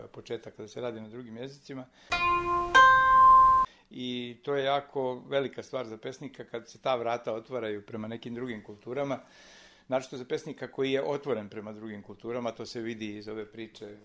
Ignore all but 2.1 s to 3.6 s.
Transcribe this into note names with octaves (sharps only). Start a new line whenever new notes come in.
F4
C5